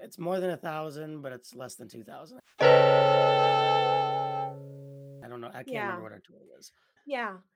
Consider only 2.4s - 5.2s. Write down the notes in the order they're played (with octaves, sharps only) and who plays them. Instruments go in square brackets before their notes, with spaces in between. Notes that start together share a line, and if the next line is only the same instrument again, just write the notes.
[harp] C#3 [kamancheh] A4 [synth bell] B4 C5 D#5 [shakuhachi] G5